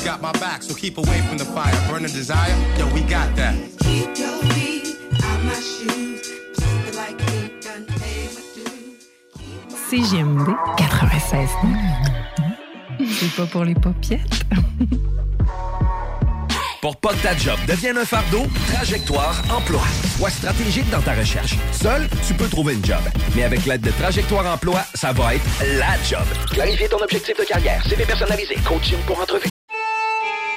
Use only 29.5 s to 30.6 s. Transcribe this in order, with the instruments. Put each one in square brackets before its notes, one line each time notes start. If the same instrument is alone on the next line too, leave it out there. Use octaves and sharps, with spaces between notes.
[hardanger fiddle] A4 [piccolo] E7
[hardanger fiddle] G#4 [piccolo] D7